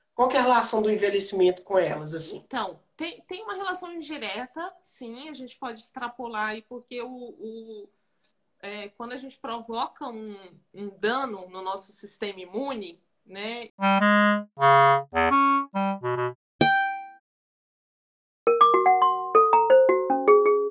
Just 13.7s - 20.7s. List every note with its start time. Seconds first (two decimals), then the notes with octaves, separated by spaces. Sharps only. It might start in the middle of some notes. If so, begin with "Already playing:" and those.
13.81 G3
14.01 G#3
14.60 C#3
15.15 E2
15.31 C#4
15.75 G3
16.03 B2
16.17 B2
16.61 G5
18.47 A#4
18.61 D6
18.74 F#4
18.86 F#5
19.02 C6
19.35 A4
19.53 A#5
19.70 C5
19.89 F#4
20.10 C#4
20.28 G#4
20.46 G#4